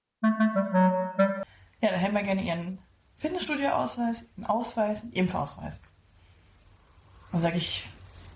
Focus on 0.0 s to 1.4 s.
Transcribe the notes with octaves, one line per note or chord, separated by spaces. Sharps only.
A3
A3
G3
F#3
G3